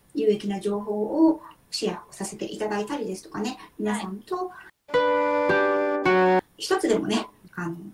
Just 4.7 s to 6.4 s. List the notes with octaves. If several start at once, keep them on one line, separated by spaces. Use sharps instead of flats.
D4 B4
G4
F#3 F#4